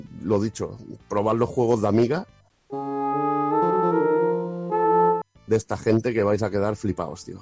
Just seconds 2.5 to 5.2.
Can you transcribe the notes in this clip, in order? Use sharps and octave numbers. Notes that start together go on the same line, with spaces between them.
C#3 G#4
D3
D#3 A4
F3
F#3
F3
E3 A#4
D3
D#3
F3
F3 A4
E3
F3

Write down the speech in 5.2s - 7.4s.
de esta gente que vais a quedar flipados, tío.